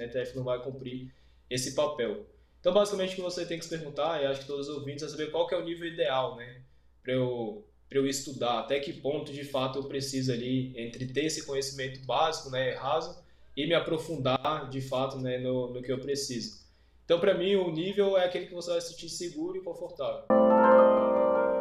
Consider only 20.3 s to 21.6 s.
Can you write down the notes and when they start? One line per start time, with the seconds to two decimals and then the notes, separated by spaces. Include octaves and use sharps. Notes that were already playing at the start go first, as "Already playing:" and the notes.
Already playing: A2 G3 C4 D5
20.50 A4
20.58 A#4
20.64 C5
20.71 D5
20.78 D#5
20.97 D5
21.16 D5
21.35 A#4